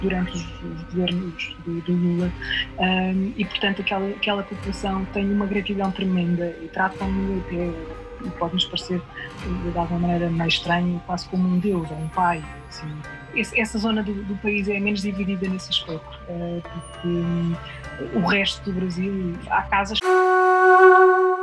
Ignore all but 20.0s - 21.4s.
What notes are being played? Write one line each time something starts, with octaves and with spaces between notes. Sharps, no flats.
F#4